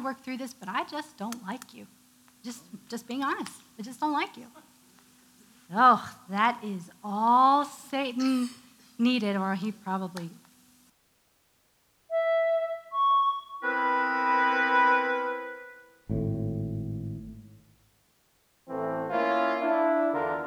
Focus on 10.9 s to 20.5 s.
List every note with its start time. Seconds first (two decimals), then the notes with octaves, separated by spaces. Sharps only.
12.11 E5
12.92 C#6
13.63 B3 C4 E4 A#4 B4
16.09 G#1 A2
18.69 A1 E3 A3 C4
19.11 A#3 C#4 E4 F4
19.62 D4 E4
20.14 E2 D3 F4 A#4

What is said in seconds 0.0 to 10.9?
work through this, but I just don't like you. Just, just being honest, I just don't like you. Oh, that is all Satan needed, or he probably,